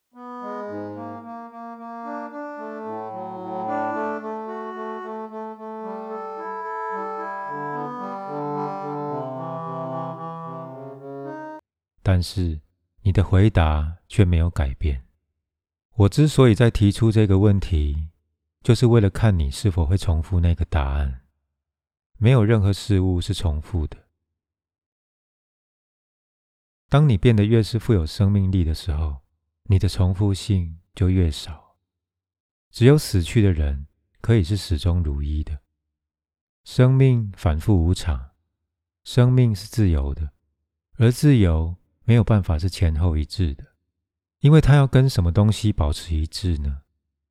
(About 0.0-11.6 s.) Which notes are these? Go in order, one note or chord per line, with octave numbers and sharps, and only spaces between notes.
B3
G#3
G#2
A#3
A#3
A#3
A#3
D4
D4
A3
A2
F#3
A2
D4
A3
A3
F#4
A3
A3
A3
A3
G3
A4
E4
A4
G3
E4
D3
B3
G3
D3
G3
D3
C3
E3
C3
E3
E3
C3
C#3
C#3
D#4